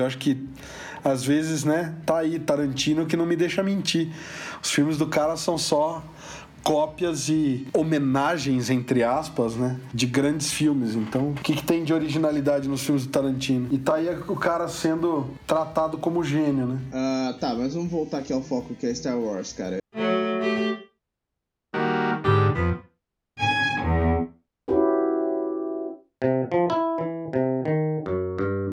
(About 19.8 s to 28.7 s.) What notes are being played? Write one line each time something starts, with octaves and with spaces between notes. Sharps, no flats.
F#3 A3
A3 G4
D#3 G3 A#3 F#4
G#2 D3 G4
F2 B3
G#5
E2
C#4 E4 F#4 G4 B4
C3
F3
E4
E3
C3
D#3
F#2
G2